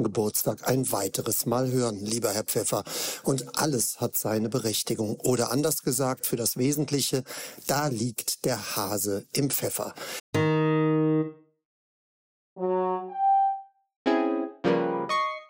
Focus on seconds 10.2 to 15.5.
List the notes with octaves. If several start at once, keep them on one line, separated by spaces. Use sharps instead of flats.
D#3
F#3
G5
C4 C#4 E4 G#4
C#3 F3 G3 A#3 A#4 B4
D#5 C#6 C7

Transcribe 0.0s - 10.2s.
Geburtstag ein weiteres Mal hören, lieber Herr Pfeffer. Und alles hat seine Berechtigung. Oder anders gesagt, für das Wesentliche, da liegt der Hase im Pfeffer.